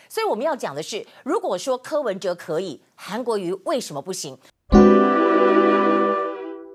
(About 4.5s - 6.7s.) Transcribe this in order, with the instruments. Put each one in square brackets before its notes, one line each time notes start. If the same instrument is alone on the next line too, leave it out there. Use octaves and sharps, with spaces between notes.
[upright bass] G#3 [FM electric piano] C4 D4 F#4 [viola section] E4 G4 B4 [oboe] D5